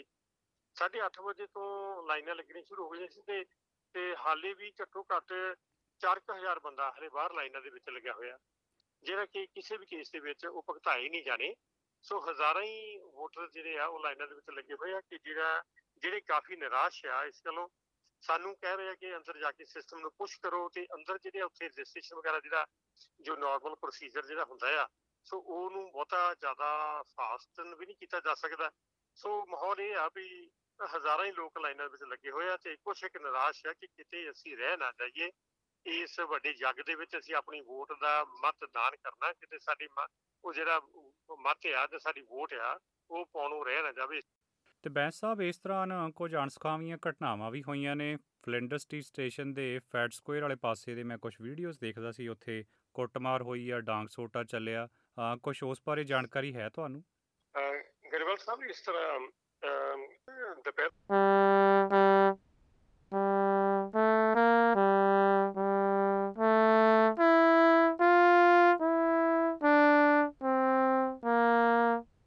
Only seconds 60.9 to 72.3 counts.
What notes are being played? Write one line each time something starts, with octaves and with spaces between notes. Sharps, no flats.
G3
G3
G3
A3
A#3
G3
G3
A3
E4
F4
E4
D4
C4
A#3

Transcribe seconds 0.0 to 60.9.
جیسے نہیں جانے سو ہزارہ ہی ووٹر جا لائن لگے ہوئے آ جا جی کافی نراش آ اس گلو سام رہے کہ سسٹم وغیرہ جا نارمل پروسیجر سو وہ بہت زیادہ فاسٹ بھی نہیں کیا جا سکتا سو ماحول یہ آئی ہزارہ لوگ لائنوں لگے ہوئے آج ایک نراش ہے کہ کتنے اِسی رہیے اس ویڈی جگ کے اپنی ووٹ کا مت دان کرنا کتنے ਉਹ ਜਿਹੜਾ ਮਤ ਆ ਤੇ ਸਾਡੀ ਵੋਟ ਆ ਉਹ ਪਾਉਣੋ ਰਹਿ ਨਾ ਜਾਵੇ ਤੇ ਬੈਂਸ ਸਾਹਿਬ ਇਸ ਤਰ੍ਹਾਂ ਕੁਝ ਅਣਸਖਾਵੀਆਂ ਘਟਨਾਵਾਂ ਵੀ ਹੋਈਆਂ ਨੇ ਫਲਿੰਡਸਟੀ ਸਟੇਸ਼ਨ ਦੇ ਫੈਟ ਸਕੁਅਰ ਵਾਲੇ ਪਾਸੇ ਦੇ ਮੈਂ ਕੁਝ ਵੀਡੀਓਜ਼ ਦੇਖਦਾ ਸੀ ਉੱਥੇ ਕੁੱਟਮਾਰ ਹੋਈ ਆ ਡਾਂਗ ਸੋਟਾ ਚੱਲਿਆ ਕੁਝ ਉਸ ਬਾਰੇ ਜਾਣਕਾਰੀ ਹੈ ਤੁਹਾਨੂੰ ਗਰੀਵਲ ਸਾਹਿਬ ਇਸ ਤਰ੍ਹਾਂ ਦੁਪਹਿਰ